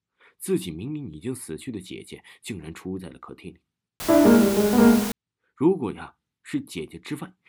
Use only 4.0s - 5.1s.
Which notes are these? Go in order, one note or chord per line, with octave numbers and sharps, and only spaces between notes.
D4 E4
G#3 A#3
G3
G#3
B3
G#3 A#3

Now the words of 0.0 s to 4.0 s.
自己明明已经死去的姐姐，竟然出在了客厅里。